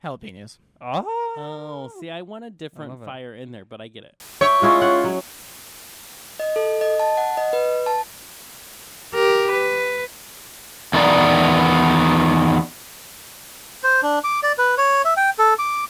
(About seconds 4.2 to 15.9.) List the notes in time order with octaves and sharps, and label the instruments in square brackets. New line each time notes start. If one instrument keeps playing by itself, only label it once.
[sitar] C#5 [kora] E5 G5
[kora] G#3 C#4 E4 [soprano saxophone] F4
[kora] F#5
F#3
[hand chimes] D#5
A4
D#5
A5
F#5
D#5
B4
A5
[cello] G4 A#4
B4
[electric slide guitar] E2 D#3 B3 D#4 D5
[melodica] C5
D4
D6
D5
B4
C#5
E5
G5
A4
D6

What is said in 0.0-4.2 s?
Jalapenos. Oh. Oh, see, I want a love different it. fire in there, but I get it.